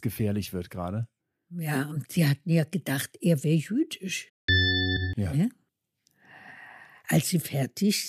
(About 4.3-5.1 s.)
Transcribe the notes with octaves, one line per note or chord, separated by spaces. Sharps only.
F#2 A6